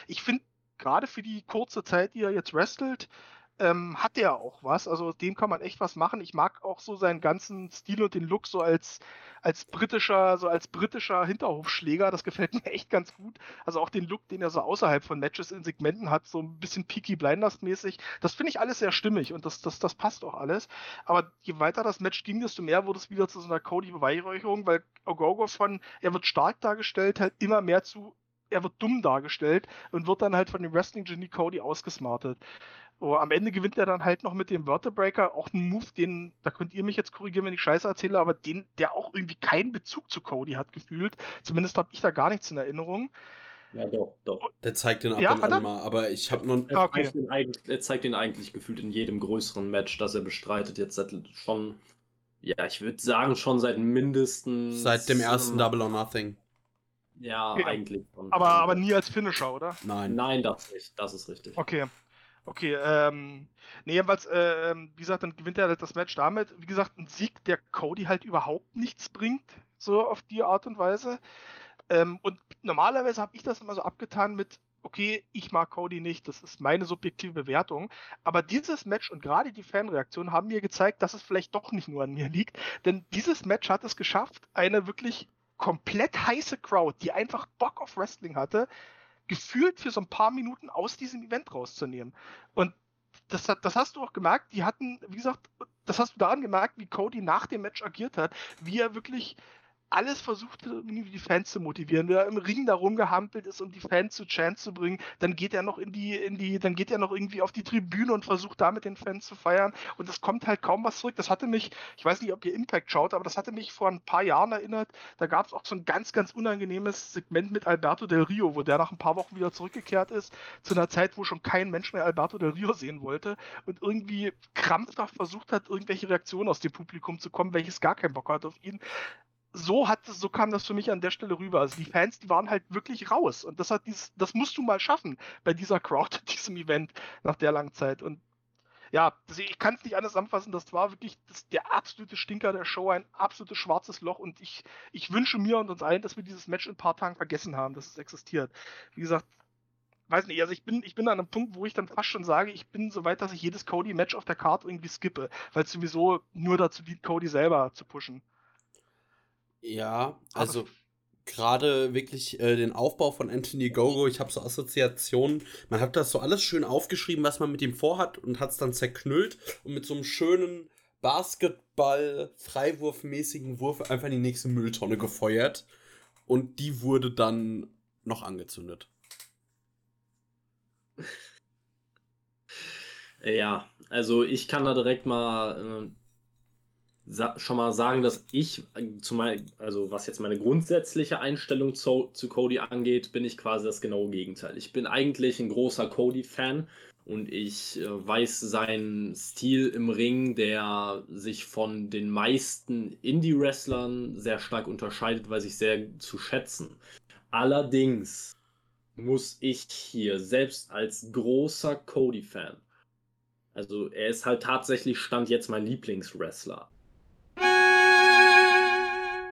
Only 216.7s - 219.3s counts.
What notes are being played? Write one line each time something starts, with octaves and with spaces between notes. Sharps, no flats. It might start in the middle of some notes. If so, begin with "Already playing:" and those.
F#4 G#5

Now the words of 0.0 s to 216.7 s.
Ich finde, gerade für die kurze Zeit, die er jetzt wrestelt, ähm, hat der auch was. Also dem kann man echt was machen. Ich mag auch so seinen ganzen Stil und den Look so als, als britischer, so als britischer Hinterhofschläger. Das gefällt mir echt ganz gut. Also auch den Look, den er so außerhalb von Matches in Segmenten hat, so ein bisschen Peaky Blinders mäßig. Das finde ich alles sehr stimmig und das, das, das passt auch alles. Aber je weiter das Match ging, desto mehr wurde es wieder zu so einer Cody-Beweihräucherung, weil Ogogo von, er wird stark dargestellt, halt immer mehr zu er wird dumm dargestellt und wird dann halt von dem Wrestling Genie Cody ausgesmartet. Oh, am Ende gewinnt er dann halt noch mit dem Wörterbreaker, auch ein Move, den, da könnt ihr mich jetzt korrigieren, wenn ich Scheiße erzähle, aber den, der auch irgendwie keinen Bezug zu Cody hat gefühlt. Zumindest habe ich da gar nichts in Erinnerung. Ja, doch, doch. Der zeigt den ab Ja, und hat an er? mal, aber ich habe noch. Er, Ah, okay. zeigt ihn eigentlich, er zeigt ihn eigentlich gefühlt in jedem größeren Match, das er bestreitet, jetzt seit schon, ja, ich würde sagen, schon seit mindestens. Seit dem ersten ähm, Double or Nothing. Ja, Ja. eigentlich. schon. Aber, aber nie als Finisher, oder? Nein. Nein, das nicht. Das ist richtig. Okay. Okay, ähm, nee, jedenfalls, äh, ähm, wie gesagt, dann gewinnt er halt das Match damit. Wie gesagt, ein Sieg, der Cody halt überhaupt nichts bringt, so auf die Art und Weise. Ähm, und normalerweise habe ich das immer so abgetan mit, okay, ich mag Cody nicht, das ist meine subjektive Bewertung. Aber dieses Match und gerade die Fanreaktion haben mir gezeigt, dass es vielleicht doch nicht nur an mir liegt. Denn dieses Match hat es geschafft, eine wirklich komplett heiße Crowd, die einfach Bock auf Wrestling hatte, gefühlt für so ein paar Minuten aus diesem Event rauszunehmen. Und das, das hast du auch gemerkt, die hatten, wie gesagt, das hast du daran gemerkt, wie Cody nach dem Match agiert hat, wie er wirklich alles versucht, irgendwie die Fans zu motivieren. Wenn er im Ring da rumgehampelt ist, um die Fans zu Chance zu bringen, dann geht er noch in die, in die, dann geht er noch irgendwie auf die Tribüne und versucht da mit den Fans zu feiern. Und es kommt halt kaum was zurück. Das hatte mich, ich weiß nicht, ob ihr Impact schaut, aber das hatte mich vor ein paar Jahren erinnert. Da gab es auch so ein ganz, ganz unangenehmes Segment mit Alberto Del Rio, wo der nach ein paar Wochen wieder zurückgekehrt ist, zu einer Zeit, wo schon kein Mensch mehr Alberto Del Rio sehen wollte und irgendwie krampfhaft versucht hat, irgendwelche Reaktionen aus dem Publikum zu kommen, welches gar keinen Bock hat auf ihn so hat es, so kam das für mich an der Stelle rüber. Also die Fans, die waren halt wirklich raus. Und das hat dieses, das musst du mal schaffen bei dieser Crowd, diesem Event nach der langen Zeit. Und ja, ich kann es nicht anders zusammenfassen. Das war wirklich das, der absolute Stinker der Show, ein absolutes schwarzes Loch. Und ich, ich wünsche mir und uns allen, dass wir dieses Match in ein paar Tagen vergessen haben, dass es existiert. Wie gesagt, weiß nicht, also ich bin, ich bin an einem Punkt, wo ich dann fast schon sage, ich bin so weit, dass ich jedes Cody-Match auf der Karte irgendwie skippe, weil es sowieso nur dazu dient, Cody selber zu pushen. Ja, also gerade wirklich äh, den Aufbau von Anthony Gogo, ich habe so Assoziationen, man hat das so alles schön aufgeschrieben, was man mit ihm vorhat und hat es dann zerknüllt und mit so einem schönen Basketball-Freiwurfmäßigen Wurf einfach in die nächste Mülltonne gefeuert und die wurde dann noch angezündet. Ja, also ich kann da direkt mal äh, schon mal sagen, dass ich zumal, also was jetzt meine grundsätzliche Einstellung zu, zu Cody angeht, bin ich quasi das genaue Gegenteil. Ich bin eigentlich ein großer Cody-Fan und ich äh, weiß seinen Stil im Ring, der sich von den meisten Indie-Wrestlern sehr stark unterscheidet, weiß ich sehr zu schätzen. Allerdings muss ich hier selbst als großer Cody-Fan also er ist halt tatsächlich Stand jetzt mein Lieblingswrestler.